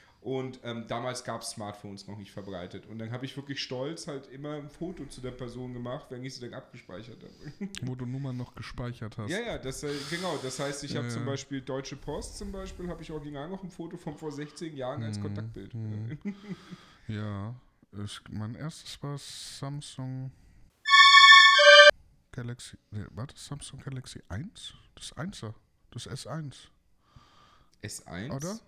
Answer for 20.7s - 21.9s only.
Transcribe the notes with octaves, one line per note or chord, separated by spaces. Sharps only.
C#6 A6
D5 G6